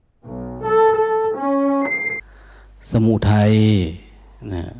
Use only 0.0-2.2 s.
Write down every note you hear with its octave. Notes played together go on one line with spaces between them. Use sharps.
B1
A4
A4
C#4
C7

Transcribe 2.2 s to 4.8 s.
สมุทัยนะ